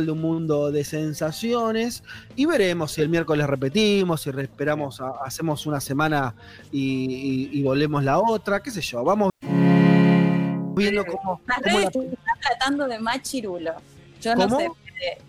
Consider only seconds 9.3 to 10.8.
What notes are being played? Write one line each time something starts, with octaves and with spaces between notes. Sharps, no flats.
C#3 F3 G#3